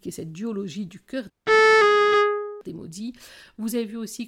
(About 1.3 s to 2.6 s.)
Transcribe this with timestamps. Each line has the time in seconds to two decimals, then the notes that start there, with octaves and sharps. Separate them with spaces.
1.49 A4
1.81 G#4